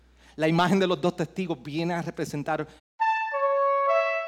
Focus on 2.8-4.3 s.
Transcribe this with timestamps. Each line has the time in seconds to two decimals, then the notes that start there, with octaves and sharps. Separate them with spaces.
3.01 A5
3.33 C#5
3.88 E5